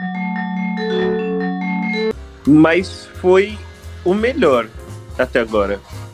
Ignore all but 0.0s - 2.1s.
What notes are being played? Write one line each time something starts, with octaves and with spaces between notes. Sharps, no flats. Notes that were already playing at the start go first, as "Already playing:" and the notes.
Already playing: F#3
A3
F#3
A3
F#3 A4
F#4
F#3 A4
C#4
F#3
A3
A3
A4